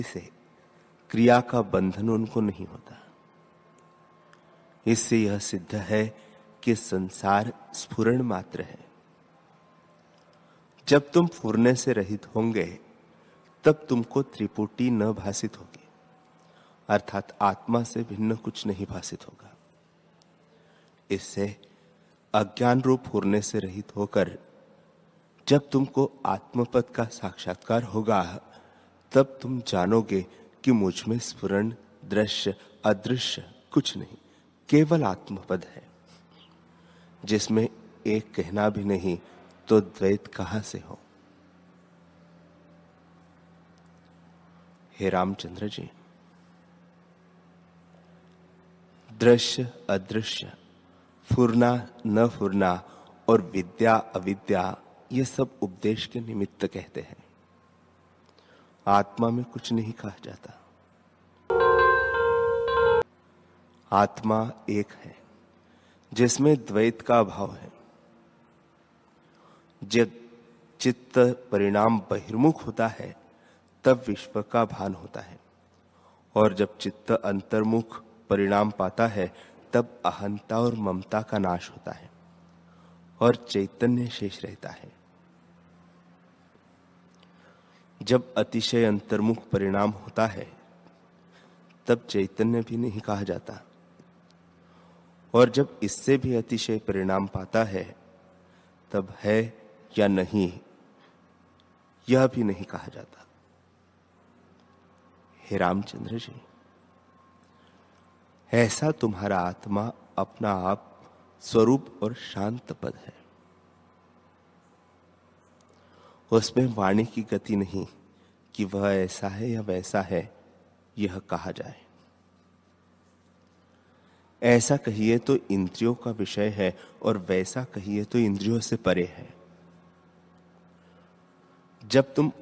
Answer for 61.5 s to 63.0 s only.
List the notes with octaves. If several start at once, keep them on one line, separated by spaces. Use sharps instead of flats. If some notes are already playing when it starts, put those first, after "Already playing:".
Already playing: F#4 G4 A4 A#4 C5
C5
C5
A#4
C5
A#4
A4